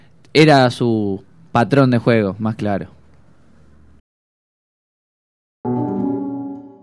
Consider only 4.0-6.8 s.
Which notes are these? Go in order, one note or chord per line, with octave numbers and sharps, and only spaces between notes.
B2
D4
G3
C#4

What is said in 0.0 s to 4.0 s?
era su patrón de juego, más claro.